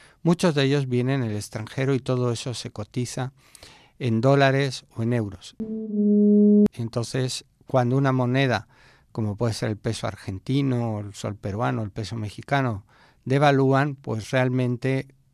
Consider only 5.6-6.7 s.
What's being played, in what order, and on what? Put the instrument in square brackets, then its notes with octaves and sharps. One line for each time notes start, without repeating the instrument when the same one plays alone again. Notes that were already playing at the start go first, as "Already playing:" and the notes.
Already playing: [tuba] A3
G#3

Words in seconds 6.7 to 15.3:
Entonces, cuando una moneda, como puede ser el peso argentino, el sol peruano, el peso mexicano, devalúan, pues realmente